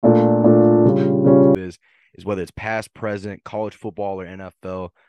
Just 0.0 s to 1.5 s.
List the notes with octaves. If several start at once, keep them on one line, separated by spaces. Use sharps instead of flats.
A#2 A3 D4 F4
A#2 A3 D4 F4
C#3 G3 C#4 F4
C#3 G3 C#4 F4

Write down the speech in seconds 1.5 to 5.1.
is is whether it's past, present, college football, or NFL,